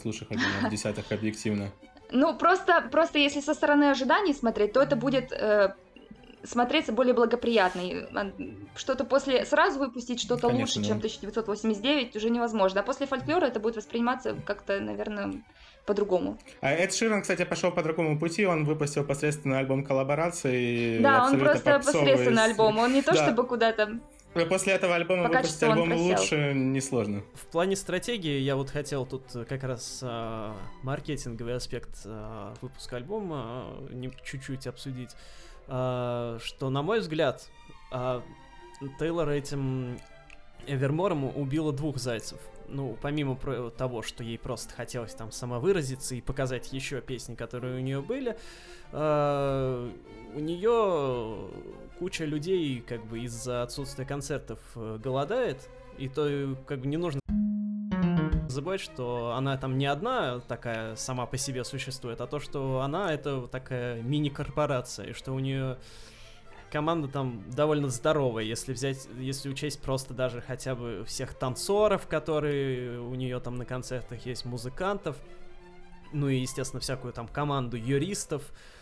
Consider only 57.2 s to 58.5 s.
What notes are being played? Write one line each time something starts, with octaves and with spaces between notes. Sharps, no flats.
G#3
F#3
F3
D#3
D#3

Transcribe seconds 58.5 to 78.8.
забывать, что она там не одна такая сама по себе существует, а то, что она это такая мини-корпорация, и что у нее команда там довольно здоровая, если взять, если учесть просто даже хотя бы всех танцоров, которые у нее там на концертах есть, музыкантов, ну и, естественно, всякую там команду юристов,